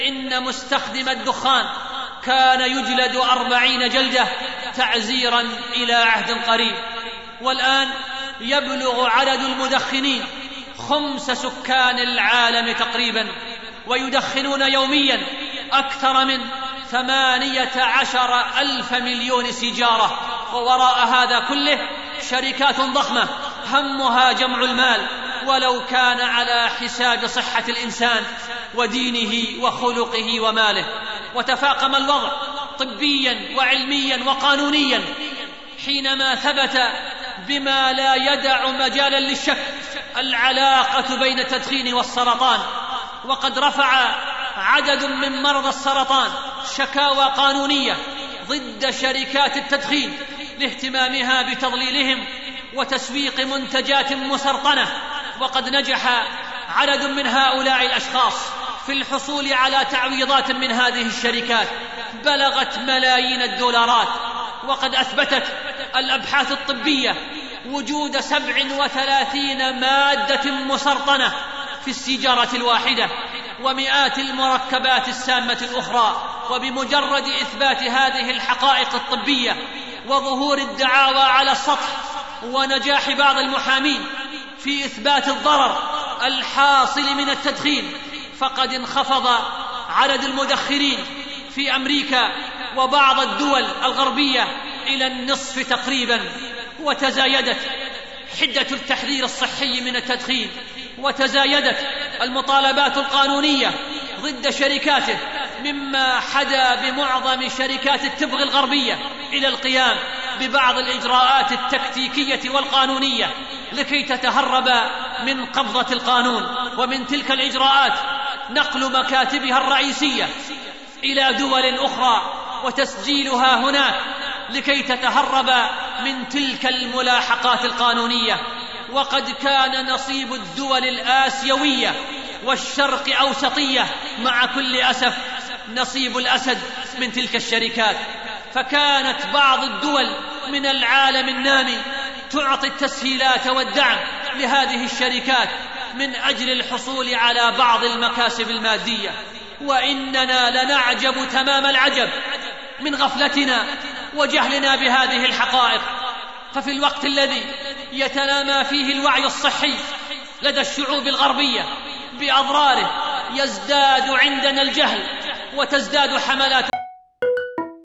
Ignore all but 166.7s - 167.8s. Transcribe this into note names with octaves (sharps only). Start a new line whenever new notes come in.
F#5
B4
F#6
E4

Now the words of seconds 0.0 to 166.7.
إن مستخدم الدخان كان يجلد أربعين جلدة تعزيرا إلى عهد قريب. والآن يبلغ عدد المدخنين خمس سكان العالم تقريبا ويدخنون يوميا أكثر من ثمانية عشر ألف مليون سيجارة. ووراء هذا كله شركات ضخمة همها جمع المال. ولو كان على حساب صحة الإنسان ودينه وخلقه وماله. وتفاقم الوضع طبيا وعلميا وقانونيا. حينما ثبت بما لا يدع مجالا للشك العلاقة بين التدخين والسرطان. وقد رفع عدد من مرضى السرطان شكاوى قانونية ضد شركات التدخين لاهتمامها بتضليلهم وتسويق منتجات مسرطنة. وقد نجح عدد من هؤلاء الأشخاص في الحصول على تعويضات من هذه الشركات. بلغت ملايين الدولارات. وقد أثبتت الأبحاث الطبية وجود سبع وثلاثين مادة مسرطنة في السيجارة الواحدة ومئات المركبات السامة الأخرى وبمجرد إثبات هذه الحقائق الطبية وظهور الدعاوى على السطح ونجاح بعض المحامين في إثبات الضرر الحاصل من التدخين فقد انخفض عدد المدخرين في أمريكا وبعض الدول الغربية إلى النصف تقريبا. وتزايدت حدة التحذير الصحي من التدخين وتزايدت المطالبات القانونية ضد شركاته مما حدا بمعظم شركات التبغ الغربية إلى القيام ببعض الإجراءات التكتيكية والقانونية لكي تتهرب من قبضة القانون ومن تلك الإجراءات نقل مكاتبها الرئيسية إلى دول أخرى وتسجيلها هناك لكي تتهرب من تلك الملاحقات القانونية وقد كان نصيب الدول الآسيوية والشرق أوسطية مع كل أسف نصيب الأسد من تلك الشركات. فكانت بعض الدول من العالم النامي تعطي التسهيلات والدعم لهذه الشركات من أجل الحصول على بعض المكاسب المادية. وإننا لنعجب تمام العجب من غفلتنا وجهلنا بهذه الحقائق. ففي الوقت الذي يتنامى فيه الوعي الصحي لدى الشعوب الغربية بأضراره يزداد عندنا الجهل وتزداد حملات